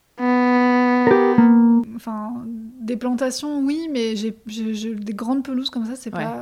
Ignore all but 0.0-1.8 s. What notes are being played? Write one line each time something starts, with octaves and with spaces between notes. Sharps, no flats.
B3
G4 A#4
A#3